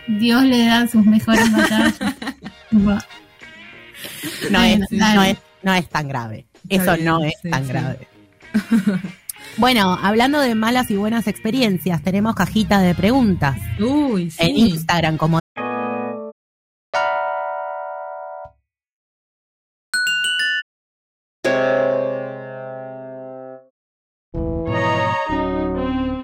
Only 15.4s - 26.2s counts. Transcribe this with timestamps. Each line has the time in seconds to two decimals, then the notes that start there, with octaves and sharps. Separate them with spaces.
15.57 A#2 A3 B3 D5 D#5 G#5
16.94 D5 E5 F#5 A#5 B5 F6
19.94 F#6
20.07 F7
20.24 F#7
20.39 A6
21.44 C3 G#3 C#5
24.34 E1 C#2 A2 E3
24.67 G#2 B2 F3 C#5 D#5 A#5
25.29 D1 F#3 C#4 D#4
25.76 C4